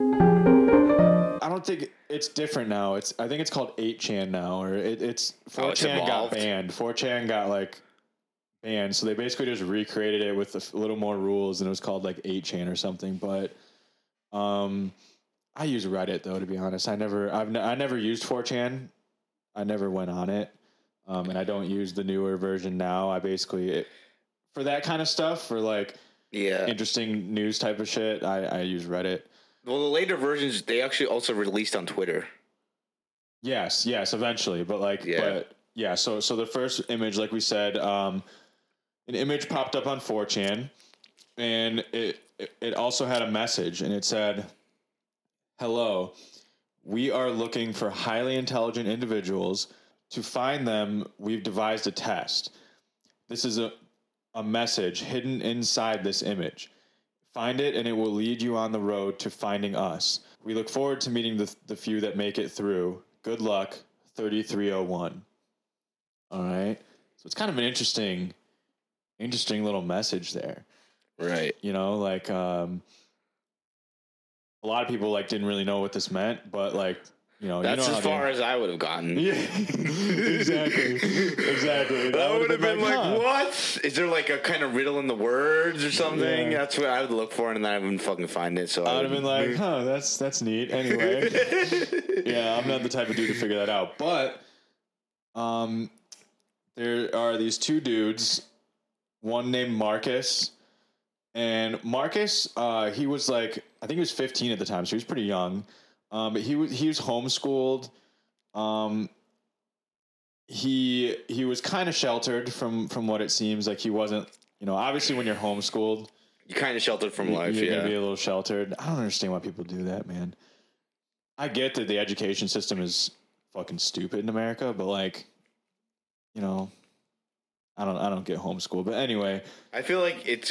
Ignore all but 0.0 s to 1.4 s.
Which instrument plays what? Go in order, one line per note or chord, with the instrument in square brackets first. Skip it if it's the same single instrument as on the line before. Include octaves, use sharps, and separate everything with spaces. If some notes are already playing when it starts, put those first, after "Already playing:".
Already playing: [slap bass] C4 [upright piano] G#4
[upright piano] G#4
[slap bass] F3 [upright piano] G4
[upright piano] G#4
[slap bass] C4 [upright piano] A#4
[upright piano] A#4
[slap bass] D4 [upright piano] C5
[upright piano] D5
[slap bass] F3 [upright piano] D#5